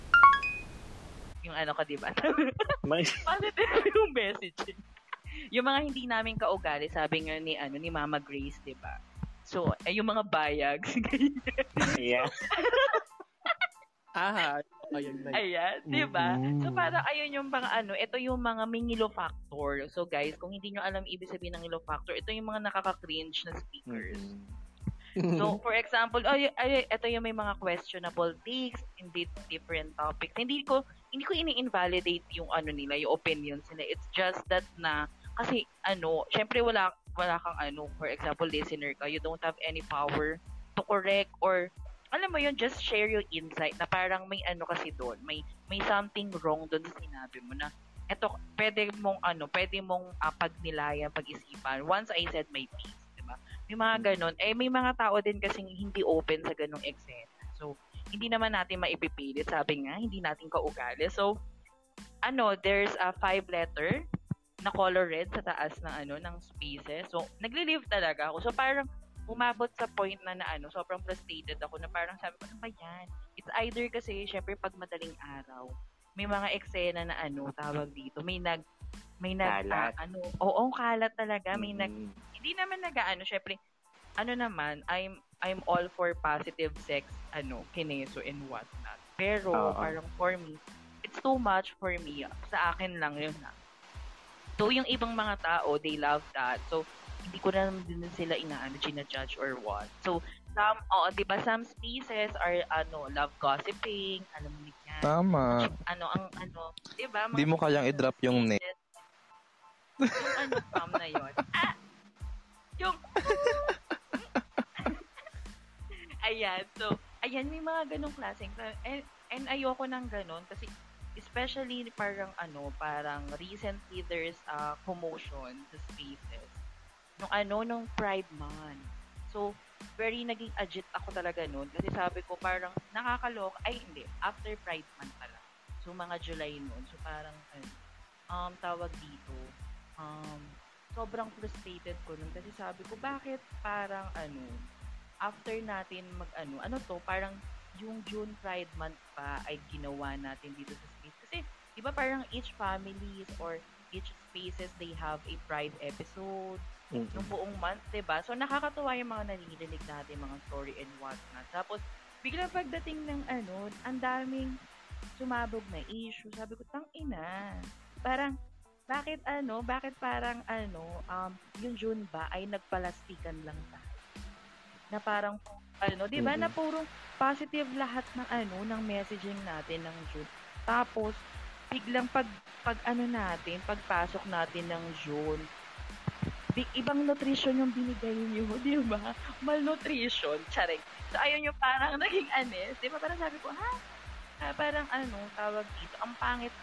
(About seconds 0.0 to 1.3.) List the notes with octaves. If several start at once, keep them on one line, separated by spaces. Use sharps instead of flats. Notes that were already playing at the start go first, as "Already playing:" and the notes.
F6
C#6
G#6
D#7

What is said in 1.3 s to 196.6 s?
yung ano ka, di ba? May, positive yung messaging. Yung mga hindi namin kaugali, sabi nga ni ano ni Mama Grace, 'di ba? So, ay yung mga bayags, yeah. Aha, ayun na. yun. Ayan, 'di ba? So parang ayun yung mga ano, ito yung mga mingilo factor. So guys, kung hindi nyo alam ibig sabihin ng ilo factor, ito yung mga nakaka-cringe na speakers. Mm. So, for example, ay, ay, ito yung may mga questionable takes in di- different topics. Hindi ko hindi ko ini-invalidate yung ano nila, yung opinions nila. It's just that na kasi ano, syempre wala wala kang ano, for example, listener ka, you don't have any power to correct or alam mo yun, just share your insight na parang may ano kasi doon, may may something wrong doon sa sinabi mo na eto, pwede mong ano, pwede mong uh, pagnilayan, pag-isipan. Once I said my piece, di ba? May mga ganun. Eh, may mga tao din kasing hindi open sa ganung eksena. So, hindi naman natin maipipilit. Sabi nga, hindi natin kaugali. So, ano, there's a five letter na color red sa taas ng ano ng spaces. So, nagli-live talaga ako. So, parang umabot sa point na na ano, sobrang frustrated ako na parang sabi ko, ano ba yan? It's either kasi, syempre, pag madaling araw, may mga eksena na ano, tawag dito, may nag, may nag, Kalat. ah, ano, oo, kalat talaga, may nag, Mm. hindi naman nag-ano, syempre, ano naman, I'm, I'm all for positive sex, ano, kineso and whatnot. Pero, Oo. parang for me, it's too much for me. Sa akin lang yun na. So, yung ibang mga tao, they love that. So, hindi ko na din sila inaano, gina-judge or what. So, some, oh, di ba, some species are, ano, love gossiping, alam mo yan. Tama. Ano, ang, ano, di ba? Di mo kayang i-drop yung name. Yung ano, pam na yun. Ah! Yung, ayan, so, ayan, may mga ganong klaseng, eh, And ayoko nang ganun kasi especially parang ano, parang recently there's a commotion sa spaces. Nung ano, nung Pride Month. So, very naging agit ako talaga noon kasi sabi ko parang nakakalok ay hindi after Pride month pala so mga July noon so parang ano, um tawag dito um sobrang frustrated ko noon kasi sabi ko bakit parang ano after natin mag ano ano to parang yung June Pride month pa ay ginawa natin dito sa space kasi di ba parang each families or each spaces they have a pride episode mm-hmm. ng buong month, 'di ba? So nakakatuwa yung mga naririnig natin mga story and what not. Tapos bigla pagdating ng ano, ang daming sumabog na issue. Sabi ko, tang ina. Parang bakit ano, bakit parang ano, um, yung June ba ay nagpalastikan lang tayo? Na parang ano, 'di ba, mm-hmm. na puro positive lahat ng ano ng messaging natin ng June. Tapos biglang pag pag ano natin, pagpasok natin ng June, big, ibang nutrition yung binigay niyo, di ba? Malnutrition, charing. So, ayun yung parang naging anes. Di ba? Parang sabi ko, ha? Ah, parang ano, tawag dito, ang pangit